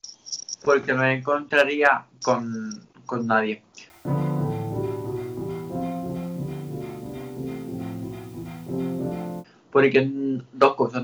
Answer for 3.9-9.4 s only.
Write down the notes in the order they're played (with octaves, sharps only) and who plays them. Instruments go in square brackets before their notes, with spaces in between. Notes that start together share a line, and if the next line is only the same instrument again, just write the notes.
[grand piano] D3 F3 B3
A2 E3 A3
B2 G3 D4
B2 B3 E4
E3 G3 B3
F3 C4 F4
F3 C4 F4
D3 G3 B3 E4
B2 A3 D4 F4
C3 G3 B3 D4
C3 E3 A3 C4 F4
A2 F3 C4 F4
B2 B3 E4
E3 B3 E4
C3 F3 C4
F3 A3 D4 F4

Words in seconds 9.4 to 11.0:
Porque dos cosas.